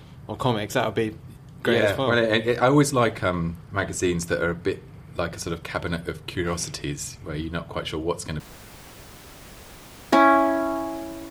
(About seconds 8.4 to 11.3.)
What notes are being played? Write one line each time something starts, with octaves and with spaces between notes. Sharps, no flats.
C#4 E4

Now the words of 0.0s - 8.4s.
or comics, that would be great yeah, as well. well, it, it, I always like um, magazines that are a bit like a sort of cabinet of curiosities, where you're not quite sure what's going to